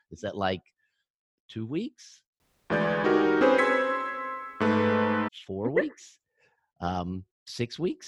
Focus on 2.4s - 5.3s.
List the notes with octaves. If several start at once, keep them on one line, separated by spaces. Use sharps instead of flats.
D2 E3 G#3 D5 G6
D#4 F#4 G4 A#4
C4 C#4 G#4 B4 C5
C6 E6 G#6 B6 C#7
G#2 A3 B4